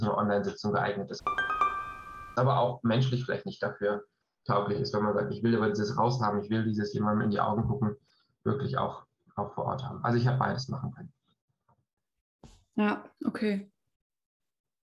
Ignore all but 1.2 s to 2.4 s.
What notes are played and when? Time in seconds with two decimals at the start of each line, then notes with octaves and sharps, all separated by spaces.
1.27 D6
1.38 G6
1.50 D#6
1.61 D6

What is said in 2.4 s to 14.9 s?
aber auch menschlich vielleicht nicht dafür tauglich ist, wenn man sagt, ich will aber dieses raushaben, ich will dieses jemandem in die Augen gucken, wirklich auch, auch vor Ort haben. Also ich habe beides machen können. Ja, okay.